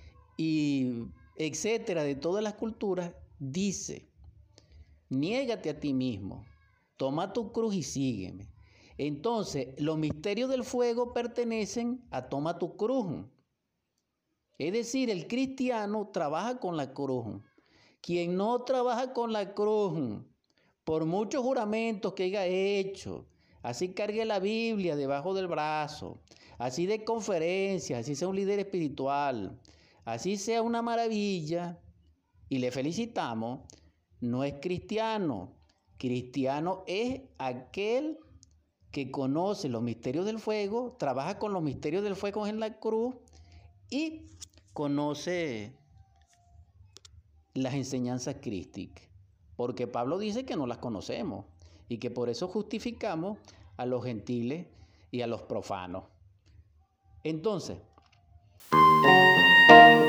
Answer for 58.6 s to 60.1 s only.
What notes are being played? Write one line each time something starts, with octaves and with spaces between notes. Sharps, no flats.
D#2 C6
C#3 F#3 A#5
F2 A#5
D#3 A#3 F4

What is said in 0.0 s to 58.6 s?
y etcétera, de todas las culturas, dice, niégate a ti mismo, toma tu cruz y sígueme. Entonces, los misterios del fuego pertenecen a toma tu cruz. Es decir, el cristiano trabaja con la cruz. Quien no trabaja con la cruz, por muchos juramentos que haya hecho, así cargue la Biblia debajo del brazo, así de conferencias, así sea un líder espiritual, así sea una maravilla, y le felicitamos, no es cristiano. Cristiano es aquel que conoce los misterios del fuego, trabaja con los misterios del fuego en la cruz y conoce las enseñanzas crísticas, porque Pablo dice que no las conocemos y que por eso justificamos a los gentiles y a los profanos. Entonces,